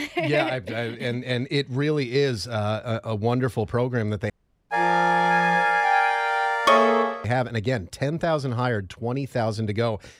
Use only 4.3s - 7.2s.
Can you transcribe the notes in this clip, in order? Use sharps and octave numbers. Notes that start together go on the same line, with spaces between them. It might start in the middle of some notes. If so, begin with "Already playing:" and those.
F3 A#4 D5 F5 G#5
G5
A#3 G#4 A4 C#5 D#5 E5 C#6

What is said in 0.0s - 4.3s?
yeah, I, I, and and it really is uh, a, a wonderful program that they